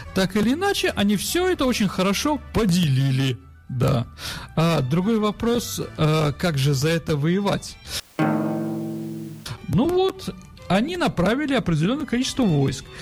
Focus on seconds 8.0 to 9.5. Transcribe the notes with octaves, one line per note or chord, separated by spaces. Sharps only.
A2 D#3